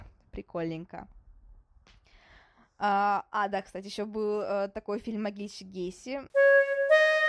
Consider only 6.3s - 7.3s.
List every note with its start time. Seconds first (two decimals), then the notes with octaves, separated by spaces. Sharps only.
6.35 C#5
6.90 D#5